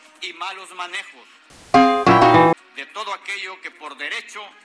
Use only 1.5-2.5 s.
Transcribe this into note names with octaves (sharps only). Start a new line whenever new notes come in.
C4 G#4 F5
A#2 F#3 C#4 E4 G5
D#4 F#4 F5
E3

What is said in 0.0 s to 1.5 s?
y malos manejos